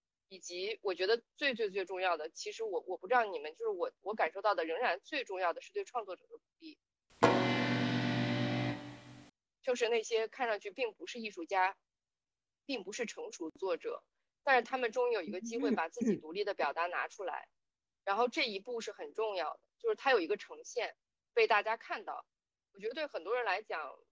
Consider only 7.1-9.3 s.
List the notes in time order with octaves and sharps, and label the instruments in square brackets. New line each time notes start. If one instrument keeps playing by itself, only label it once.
[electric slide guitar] B2 G3 B3 [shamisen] E3 F#3 C#4 [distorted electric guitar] D4 F4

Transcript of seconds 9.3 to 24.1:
就是那些看上去并不是艺术家，并不是成熟作者，但是他们终于有一个机会把自己独立的表达拿出来，然后这一步是很重要的，就是他有一个呈现被大家看到。我觉得对很多人来讲，